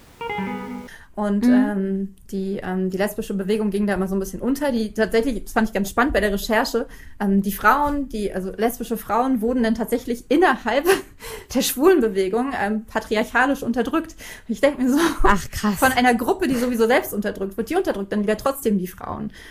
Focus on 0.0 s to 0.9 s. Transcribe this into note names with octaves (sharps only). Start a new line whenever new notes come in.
A#4
G#4
G3
B3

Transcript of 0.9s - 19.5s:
Und Mhm. ähm, die, ähm, die lesbische Bewegung ging da immer so ein bisschen unter. Die tatsächlich, das fand ich ganz spannend bei der Recherche, ähm, die Frauen, die, also lesbische Frauen wurden dann tatsächlich innerhalb der Schwulenbewegung ähm, patriarchalisch unterdrückt. Und ich denke mir so, Ach, krass. von einer Gruppe, die sowieso selbst unterdrückt wird, die unterdrückt dann wieder trotzdem die Frauen,